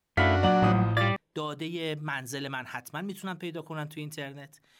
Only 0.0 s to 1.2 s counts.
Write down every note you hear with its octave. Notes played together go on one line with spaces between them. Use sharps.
F#2 A3 D4 E4 F#4 F5 F6 B6
A#2 F#3 D5 F#5
A1 A2 F3 D#6
G3 F4 D5 A6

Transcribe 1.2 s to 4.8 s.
داده منزل من حتما می‌تونن پیدا کنن تو اینترنت؟